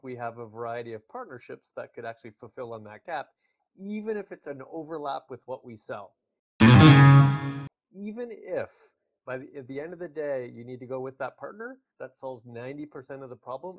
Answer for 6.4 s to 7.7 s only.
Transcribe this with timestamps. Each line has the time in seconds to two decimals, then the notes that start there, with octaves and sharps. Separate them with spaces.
6.62 A2
6.68 B2
6.74 G2
6.80 D#3
6.87 C#3